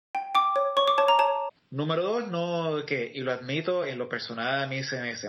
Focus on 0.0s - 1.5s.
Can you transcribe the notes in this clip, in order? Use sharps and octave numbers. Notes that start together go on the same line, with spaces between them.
G5
G5 D6
C#5
C#5 C#6
D6
C#5 A5
A#5
C#5 A5